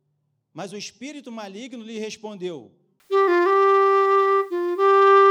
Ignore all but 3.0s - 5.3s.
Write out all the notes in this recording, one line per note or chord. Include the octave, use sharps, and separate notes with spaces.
G4
F4
G4
F4
G4